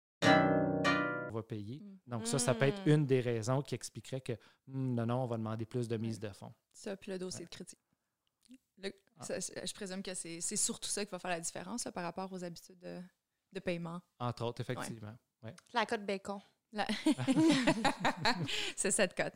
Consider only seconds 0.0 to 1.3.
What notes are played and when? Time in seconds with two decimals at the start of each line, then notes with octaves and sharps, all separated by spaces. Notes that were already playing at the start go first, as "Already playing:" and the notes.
0.22 F#2 B2 D#3 D4 E5 B5
0.84 F4 B4 D5 D#5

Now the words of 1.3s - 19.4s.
va payer. Donc ça, ça peut être Mm. une des raisons qui expliquerait que Hmm, non, non, on va demander plus de mise de fonds. Ça, puis le dossier de crédit. Ah. ça, je présume que c'est c'est surtout ça qui va faire la différence là, par rapport aux habitudes de, de paiement. Entre autres, effectivement. La cote bacon. La- c'est cette cote.